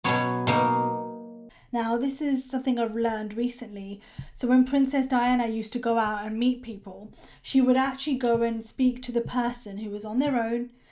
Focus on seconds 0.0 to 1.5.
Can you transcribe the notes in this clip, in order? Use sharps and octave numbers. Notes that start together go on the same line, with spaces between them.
B2 F#3 B3 C#5
B2 A#3 D#4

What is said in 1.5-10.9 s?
Now, this is something I've learned recently. So, when Princess Diana used to go out and meet people, she would actually go and speak to the person who was on their own,